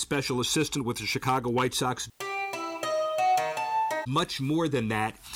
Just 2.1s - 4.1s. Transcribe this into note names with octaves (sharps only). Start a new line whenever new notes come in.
G4
E4
D#5
F#4
D#3
A5
D#4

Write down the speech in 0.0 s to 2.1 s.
special assistant with the Chicago White Sox.